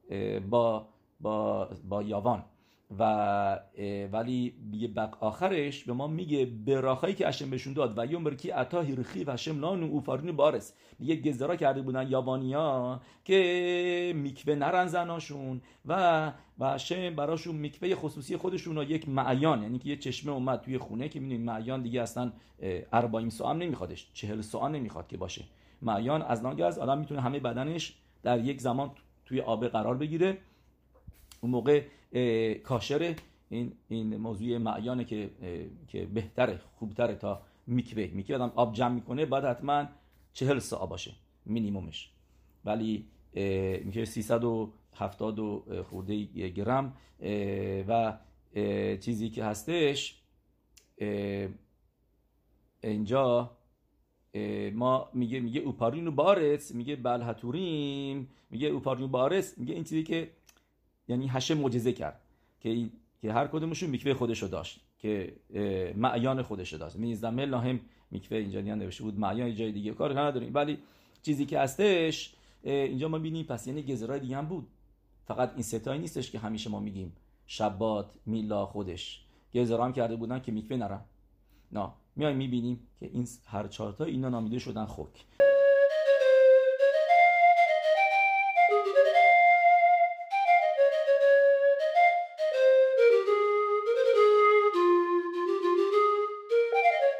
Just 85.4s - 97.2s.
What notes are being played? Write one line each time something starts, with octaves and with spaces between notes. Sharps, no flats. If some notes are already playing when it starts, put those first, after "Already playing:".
Already playing: C#5
D#5
C#5
C5
C#5
D#5
F5
F5
D#5
D#5
G5
G5
F5
G#4
G4
C#5
D#5
F5
G5
F5
D#5
C#5
D#5
C#5
C#5
D#5
F5
D#5
C5
A#4
G4
G#4
A#4
C5
A#4
G#4
F4
F4
G4
F4
G4
G#4
A#4
G5
F5
D#5
C#5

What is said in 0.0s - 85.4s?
با با با یاوان. و ولی یه بق آخرش به ما میگه براخایی که اشم بهشون داد و یوم برکی عطا هیرخی و اشم لانو اوفارین بارس. میگه گزارا کرده بودن یابانیا که میکوه نرن زناشون و و اشم براشون میکوه خصوصی خودشون رو یک معیان. یعنی که یه چشمه اومد توی خونه که می‌دونید معیان دیگه اصلا اربعین سوام نمیخوادش چهل سوال نمی‌خواد که باشه. معیان از ناگز آدم می‌تونه همه بدنش در یک زمان توی آب قرار بگیره. اون موقع کاشر این این موضوع معیانه که که بهتره خوبتره تا میکوه. میکوه آدم آب جمع می‌کنه بعد حتما چهل ساعت باشه مینیمومش. ولی میشه 370 و خورده گرم و چیزی که هستش اینجا ما میگه میگه اوپارینو بارس میگه بلحتوریم میگه اوپارینو بارس میگه این چیزی که یعنی هشه معجزه کرد. که که هر کدومشون میکوه خودشو داشت که معیان خودشو داشت. می‌زدم هم میکوه اینجا نوشته بود معیان جای دیگه کار نداریم. ولی چیزی که هستش اینجا ما بینیم پس یعنی گزرای دیگه هم بود. فقط این ستایی نیستش که همیشه ما میگیم. شبات میلا خودش. گزرا هم کرده بودن که میکوه نرم نه. میایم می‌بینیم که این هر چهارتا اینا نامیده شدن خوک